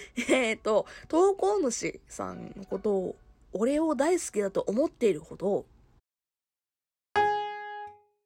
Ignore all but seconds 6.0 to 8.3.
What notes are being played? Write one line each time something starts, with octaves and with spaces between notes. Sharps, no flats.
G#4